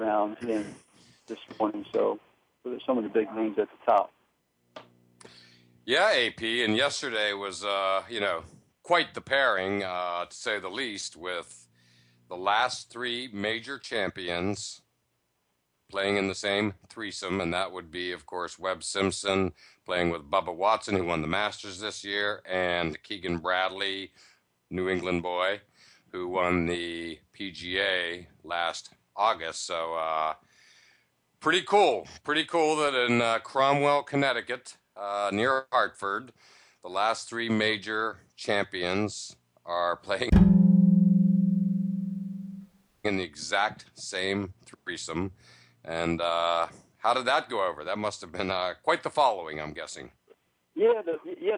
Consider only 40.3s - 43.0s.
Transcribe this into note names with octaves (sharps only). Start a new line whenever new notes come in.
F3 G3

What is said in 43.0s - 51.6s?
in the exact same threesome. And uh, how did that go over? That must have been uh, quite the following, I'm guessing. Yeah, the yeah